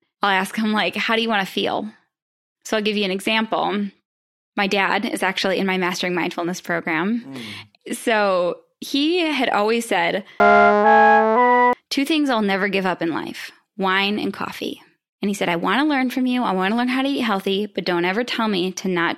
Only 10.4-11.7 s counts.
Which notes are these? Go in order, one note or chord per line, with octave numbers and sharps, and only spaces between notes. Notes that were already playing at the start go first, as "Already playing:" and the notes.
Already playing: G#3 F5
A3 G#5
B3 B5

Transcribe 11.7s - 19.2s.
two things I'll never give up in life wine and coffee. And he said, I want to learn from you. I want to learn how to eat healthy, but don't ever tell me to not